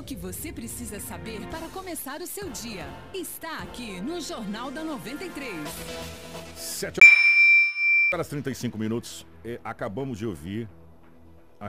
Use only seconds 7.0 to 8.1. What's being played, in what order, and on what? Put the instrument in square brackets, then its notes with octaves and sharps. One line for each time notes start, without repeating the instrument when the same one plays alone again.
[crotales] D7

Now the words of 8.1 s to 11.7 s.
horas e 35 minutos. É, acabamos de ouvir a